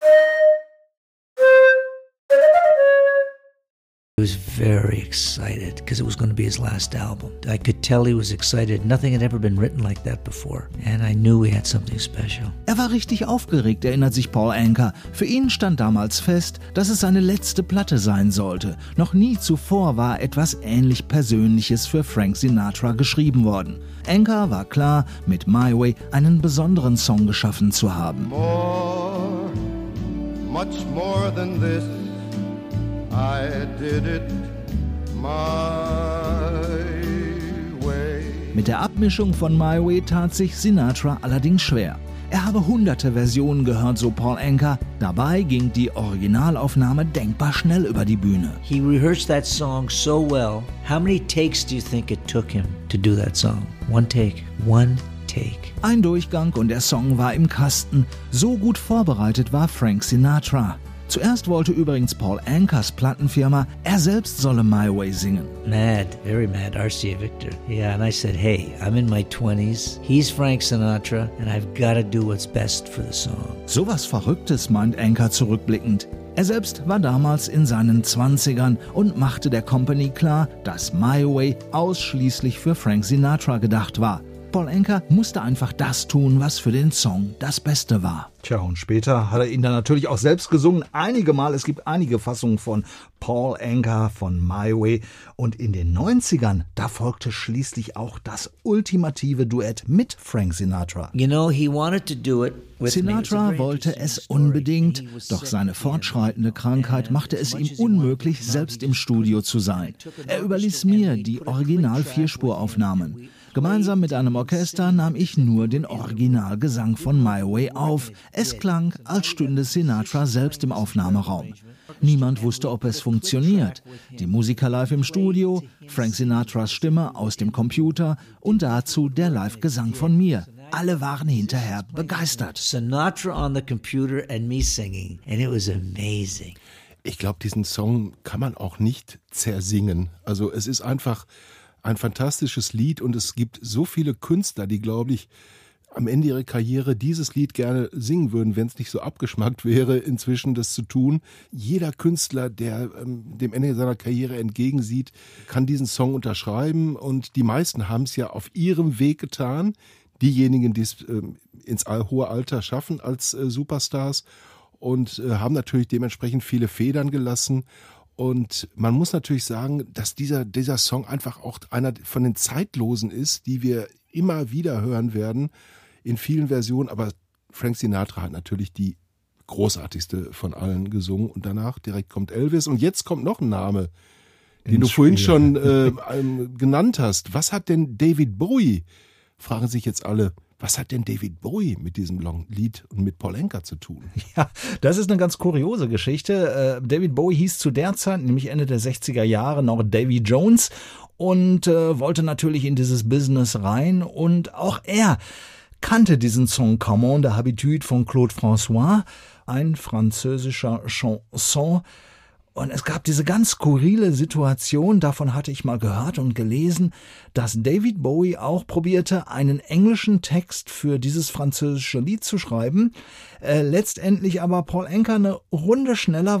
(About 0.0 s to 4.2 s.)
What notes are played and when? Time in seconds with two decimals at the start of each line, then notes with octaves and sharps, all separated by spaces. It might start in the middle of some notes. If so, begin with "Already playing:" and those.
0.03 D#5
1.39 C5
2.30 C#5
2.41 D#5
2.53 F5
2.64 D#5
2.76 C#5